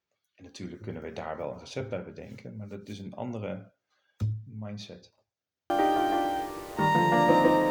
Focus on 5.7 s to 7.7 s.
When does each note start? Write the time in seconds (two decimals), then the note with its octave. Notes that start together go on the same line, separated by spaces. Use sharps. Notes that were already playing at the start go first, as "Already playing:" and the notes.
Already playing: D4 F4 G5
5.79 D#4 G4
5.96 D4 F4
6.12 D4 F4
6.78 D#3 G3 A#5
6.95 D3 F3
7.12 A#3 D4
7.28 C4 D#4
7.44 C4 D#4